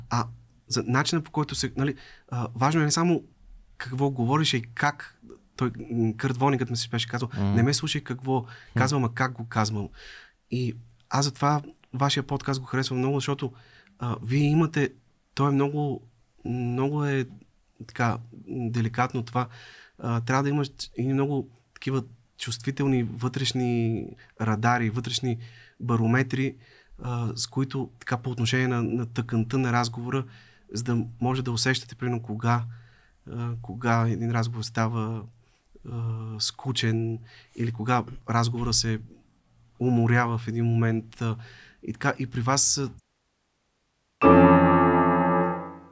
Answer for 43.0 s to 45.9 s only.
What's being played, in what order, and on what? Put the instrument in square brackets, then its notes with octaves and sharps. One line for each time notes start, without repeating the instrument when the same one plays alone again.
[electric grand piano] F2 E3 C#4 A4 D6 E7